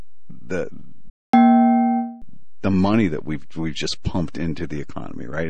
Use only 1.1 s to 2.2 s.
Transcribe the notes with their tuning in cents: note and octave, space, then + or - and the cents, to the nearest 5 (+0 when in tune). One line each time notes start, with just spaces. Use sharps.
A#3 +20 G5 -20